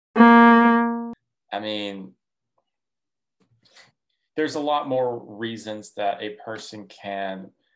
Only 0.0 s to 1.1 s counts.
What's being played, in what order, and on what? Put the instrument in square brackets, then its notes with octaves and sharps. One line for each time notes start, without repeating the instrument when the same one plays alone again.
[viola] A#3